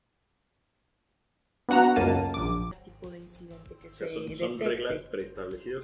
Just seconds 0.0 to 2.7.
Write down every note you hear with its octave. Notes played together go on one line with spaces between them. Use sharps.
B3 D4 F#4 F#5 A#5
C#2 F#2 A#3 A5 D#7
A#1 D6